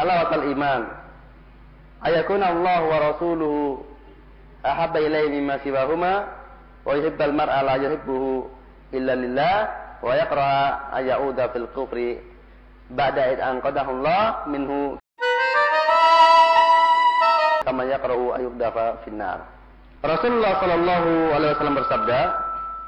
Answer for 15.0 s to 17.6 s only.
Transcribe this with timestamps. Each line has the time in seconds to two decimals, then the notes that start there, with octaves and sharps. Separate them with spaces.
15.21 B4 A#5
15.39 C5
15.55 D5
15.72 D#5
15.88 E5 B5
16.55 B5
17.21 E5 A#5
17.38 D#5